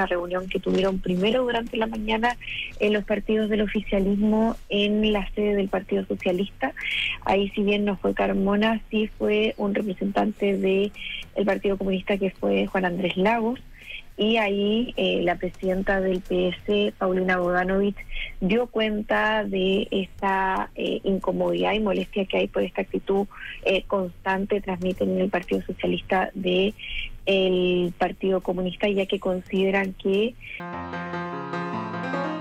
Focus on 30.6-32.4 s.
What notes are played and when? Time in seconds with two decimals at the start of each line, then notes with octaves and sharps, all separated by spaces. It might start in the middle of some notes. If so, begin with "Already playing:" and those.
Already playing: F3
30.73 F2
30.93 F3
31.13 F3
31.33 C#3
31.53 F3
31.73 A2
31.93 F3
32.03 C4
32.13 F3 C#4
32.24 D#4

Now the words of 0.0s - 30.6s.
reunión que tuvieron primero durante la mañana en los partidos del oficialismo en la sede del Partido Socialista. Ahí si bien no fue Carmona, sí fue un representante de el Partido Comunista que fue Juan Andrés Lagos y ahí eh, la presidenta del PS, Paulina Bodanovich, dio cuenta de esta eh, incomodidad y molestia que hay por esta actitud eh, constante, transmiten en el Partido Socialista de el Partido Comunista, ya que consideran que